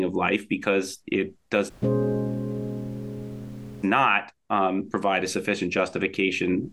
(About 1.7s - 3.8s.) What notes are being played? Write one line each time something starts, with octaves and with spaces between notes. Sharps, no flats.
B2 G#3 C#4 G#4 C5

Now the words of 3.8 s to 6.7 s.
not um, provide a sufficient justification